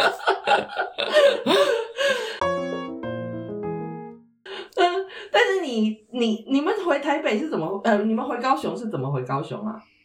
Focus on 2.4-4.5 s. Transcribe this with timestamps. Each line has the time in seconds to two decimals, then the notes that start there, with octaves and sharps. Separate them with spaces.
2.41 F3 C#5
2.57 C4
2.72 A#4
2.88 E4
3.03 A#2 C5
3.18 F3
3.33 E4
3.48 G#3
3.63 E3 G#4
3.79 A#3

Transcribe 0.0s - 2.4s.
嗯，